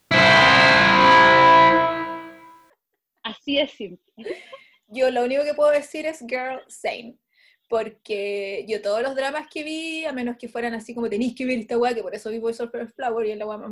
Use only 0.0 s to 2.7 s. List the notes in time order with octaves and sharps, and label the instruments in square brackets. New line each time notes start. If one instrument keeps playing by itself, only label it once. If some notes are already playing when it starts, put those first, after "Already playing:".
[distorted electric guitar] E4 C5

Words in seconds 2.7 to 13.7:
Así de simple. Yo lo único que puedo decir es Girl Same. Porque yo todos los dramas que vi, a menos que fueran así como tenéis que ver esta weá, que por eso vi Voice Over Flower y es la weá más